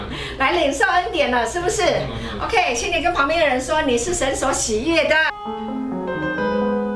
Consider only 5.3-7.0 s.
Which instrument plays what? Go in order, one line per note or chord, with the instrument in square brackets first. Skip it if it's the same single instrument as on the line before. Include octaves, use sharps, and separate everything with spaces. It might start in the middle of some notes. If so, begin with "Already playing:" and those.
Already playing: [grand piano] G#4
[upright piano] A3
C4
F#3
[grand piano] C5
[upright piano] D#3
[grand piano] C5
[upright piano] G#3 [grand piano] B4
[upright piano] B3